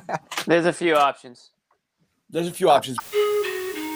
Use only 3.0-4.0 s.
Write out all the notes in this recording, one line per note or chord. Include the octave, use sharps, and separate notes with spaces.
G#4
F#4
D#4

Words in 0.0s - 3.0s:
There's a few options. There's a few options.